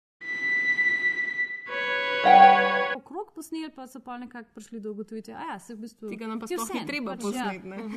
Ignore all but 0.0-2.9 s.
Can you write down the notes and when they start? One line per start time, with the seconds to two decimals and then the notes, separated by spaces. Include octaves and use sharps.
0.25 B6
1.68 B4 C#5
2.24 G3 F#5 G5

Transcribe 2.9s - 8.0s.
okrog posneli, pa so pa nekako prišli do ugotovitve, da ja, se v bistvu. Tega nam pa sploh vseeno, treba pač, posneti, Ja, ne.